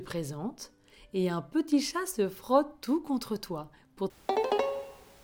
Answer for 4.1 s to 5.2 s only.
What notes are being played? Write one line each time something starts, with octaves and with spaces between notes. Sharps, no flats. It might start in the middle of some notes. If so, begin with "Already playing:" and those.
G4
A4
C5
G#4
C#5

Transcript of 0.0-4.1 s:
présentes et un petit chat se frotte tout contre toi pour